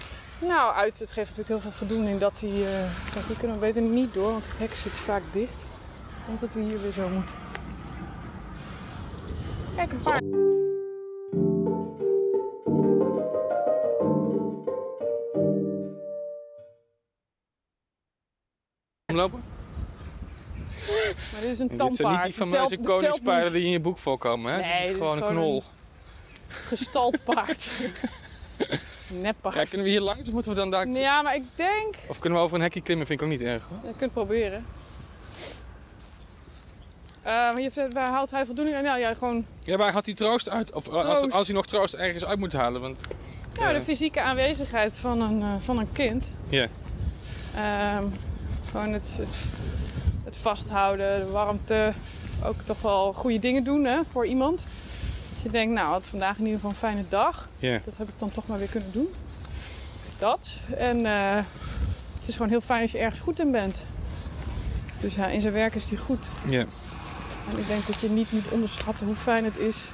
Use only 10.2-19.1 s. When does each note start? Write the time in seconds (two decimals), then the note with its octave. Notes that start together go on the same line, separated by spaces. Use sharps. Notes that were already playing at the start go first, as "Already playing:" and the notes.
Already playing: G2 D3 G3
10.33 G4
11.32 F2 D3 F3 A3 G4
11.66 A4
12.00 G4 A#4
12.34 A4
12.66 G2 D#3 A#3 A4
12.78 A4
12.83 G4 A#4
13.01 A4 C5
13.17 C5 D#5
13.34 C5 D#5
13.50 D5 F5
13.66 C5 D#5
13.84 A#4 D5
14.00 G2 D#3 A3 A4 C5
14.24 A#4
14.33 A4
14.67 A4 C5
15.00 A#4 D5
15.34 G2 D#3 G3 A#4 D5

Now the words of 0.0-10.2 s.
Nou, uit, het geeft natuurlijk heel veel voldoening dat hij... eh kijk, hier kunnen we beter niet door, want het hek zit vaak dicht. Denk dat we hier weer zo moeten. Kijk, een paard.